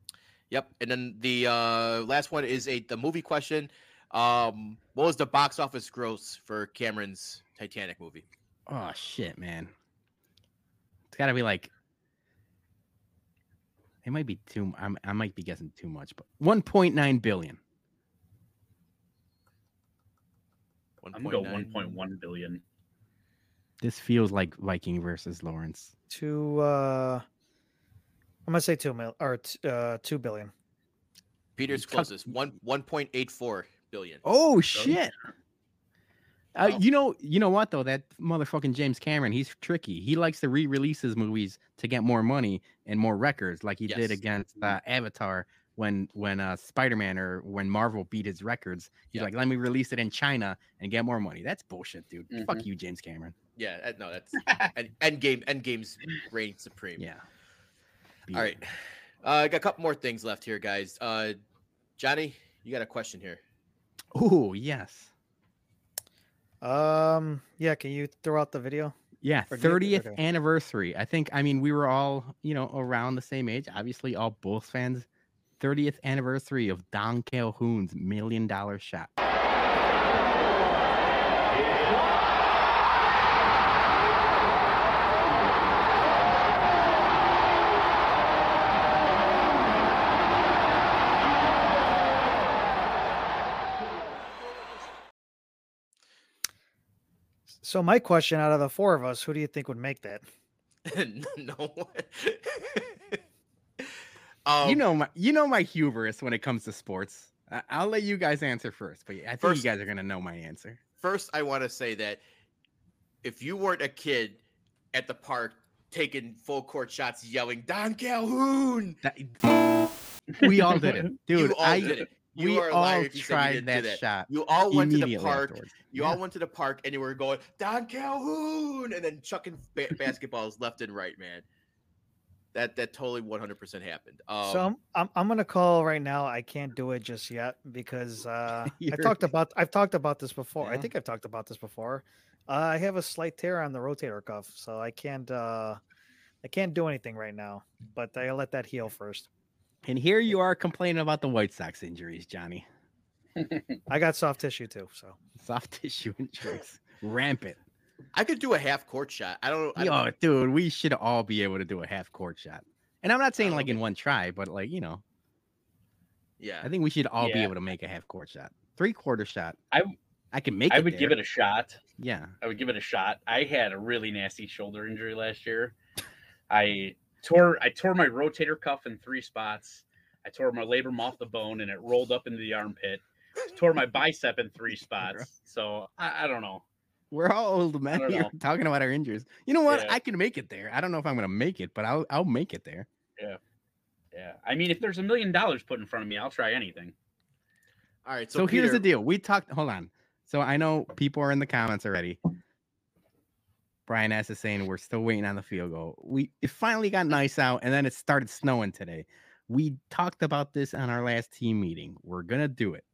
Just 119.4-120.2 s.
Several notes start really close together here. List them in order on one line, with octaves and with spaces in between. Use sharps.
A#2 D4 E4